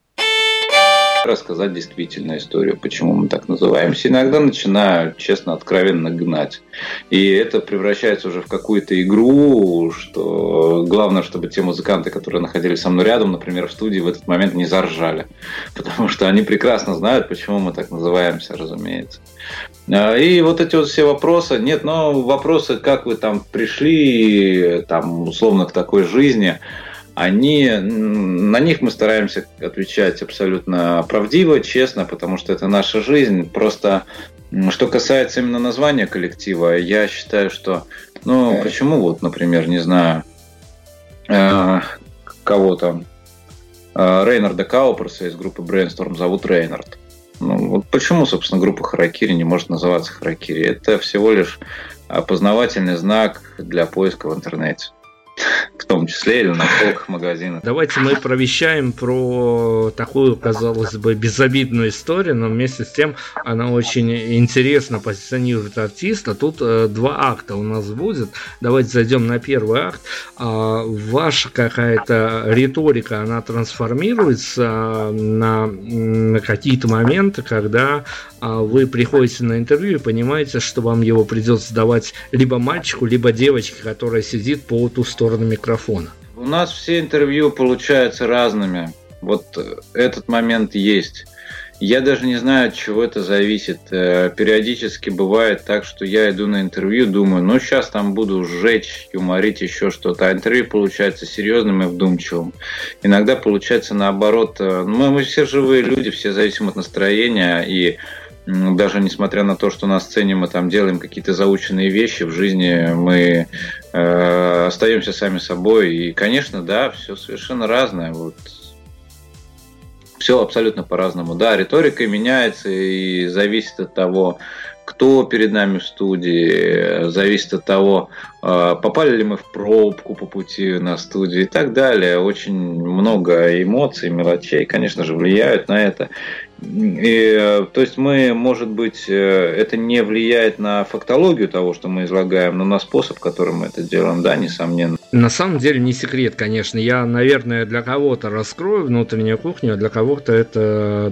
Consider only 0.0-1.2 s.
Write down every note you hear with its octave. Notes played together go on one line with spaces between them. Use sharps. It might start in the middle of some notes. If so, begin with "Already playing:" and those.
A4
D5 G5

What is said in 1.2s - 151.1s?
рассказать действительно историю, почему мы так называемся. Иногда начинаю, честно, откровенно гнать. И это превращается уже в какую-то игру, что главное, чтобы те музыканты, которые находились со мной рядом, например, в студии, в этот момент не заржали. Потому что они прекрасно знают, почему мы так называемся, разумеется. А, и вот эти вот все вопросы, нет, но вопросы, как вы там пришли, там, условно, к такой жизни, они, на них мы стараемся отвечать абсолютно правдиво, честно, потому что это наша жизнь. Просто что касается именно названия коллектива, я считаю, что, ну, почему вот, например, не знаю, э, кого там, э, Рейнарда Кауперса из группы Brainstorm зовут Рейнард. Ну, вот почему, собственно, группа Харакири не может называться Харакири? Это всего лишь опознавательный знак для поиска в интернете в том числе или на полках магазинов. Давайте мы провещаем про такую, казалось бы, безобидную историю, но вместе с тем она очень интересно позиционирует артиста. Тут э, два акта у нас будет. Давайте зайдем на первый акт. А, ваша какая-то риторика, она трансформируется на, на какие-то моменты, когда а, вы приходите на интервью и понимаете, что вам его придется давать либо мальчику, либо девочке, которая сидит по ту сторону микрофона. У нас все интервью получаются разными. Вот э, этот момент есть. Я даже не знаю, от чего это зависит. Э, периодически бывает так, что я иду на интервью, думаю, ну сейчас там буду сжечь, юморить, еще что-то. А интервью получается серьезным и вдумчивым. Иногда получается наоборот. Э, ну, мы все живые люди, все зависим от настроения. И даже несмотря на то, что на сцене мы там делаем какие-то заученные вещи, в жизни мы э, остаемся сами собой. И, конечно, да, все совершенно разное. Вот. Все абсолютно по-разному. Да, риторика меняется и зависит от того, кто перед нами в студии, зависит от того, э, попали ли мы в пробку по пути на студию и так далее. Очень много эмоций, мелочей, конечно же, влияют на это. И, э, то есть мы, может быть, э, это не влияет на фактологию того, что мы излагаем, но на способ, которым мы это делаем, да, несомненно. На самом деле не секрет, конечно. Я, наверное, для кого-то раскрою внутреннюю кухню, а для кого-то это